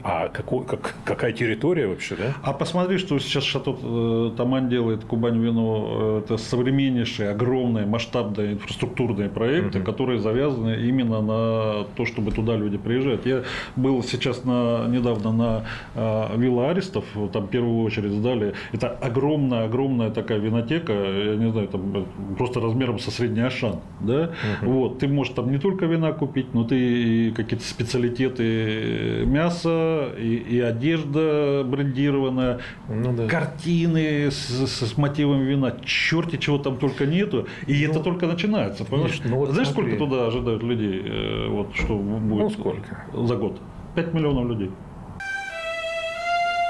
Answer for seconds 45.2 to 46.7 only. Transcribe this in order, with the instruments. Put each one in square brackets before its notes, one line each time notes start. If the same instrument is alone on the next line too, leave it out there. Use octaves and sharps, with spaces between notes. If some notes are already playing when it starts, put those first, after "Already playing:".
Already playing: [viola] G5
E5
F5